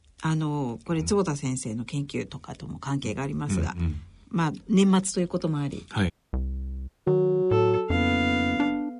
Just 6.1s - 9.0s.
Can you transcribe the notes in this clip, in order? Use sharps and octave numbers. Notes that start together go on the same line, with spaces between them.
C2
D#3 F#3
A2 A4
F#1 F2 B3 F5
D4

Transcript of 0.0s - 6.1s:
あのこれ坪田先生の研究とかとも関係がありますが、うんうん。まあ年末ということもあり、はい。